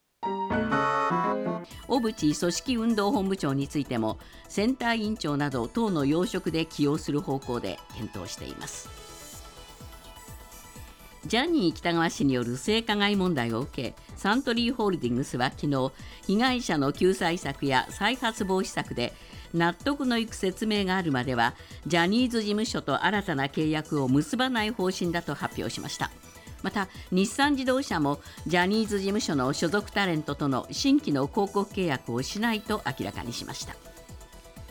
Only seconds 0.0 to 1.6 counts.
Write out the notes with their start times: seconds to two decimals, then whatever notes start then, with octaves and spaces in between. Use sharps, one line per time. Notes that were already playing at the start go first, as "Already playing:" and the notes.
0.23 G3 A#5
0.50 B1 A3 F#6
0.71 C#3 C#4 A4 D#5 C#6 F#6
1.10 F3 E4 F#4
1.24 G#3 C4
1.46 F3 A3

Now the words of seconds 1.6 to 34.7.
小渕組織運動本部長についてもセンター委員長など党の要職で起用する方向で検討しています。ジャニー喜多川氏による性加害問題を受けサントリーホールディングスは昨日被害者の救済策や再発防止策で納得のいく説明があるまではジャニーズ事務所と新たな契約を結ばない方針だと発表しました。また日産自動車もジャニーズ事務所の所属タレントとの新規の広告契約をしないと明らかにしました。